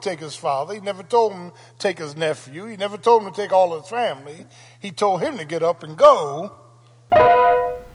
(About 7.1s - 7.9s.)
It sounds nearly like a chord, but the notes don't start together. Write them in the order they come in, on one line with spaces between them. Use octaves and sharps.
F5 D#5 B4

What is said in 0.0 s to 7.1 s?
to take his father. He never told him to take his nephew. He never told him to take all his family. He told him to get up and go.